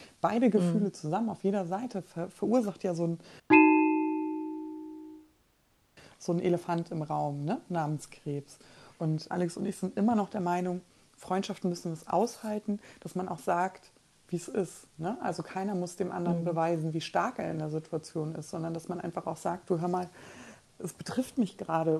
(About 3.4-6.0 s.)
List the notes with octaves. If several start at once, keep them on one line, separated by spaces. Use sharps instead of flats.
D#4 F#4 A5 C7 D#7 E7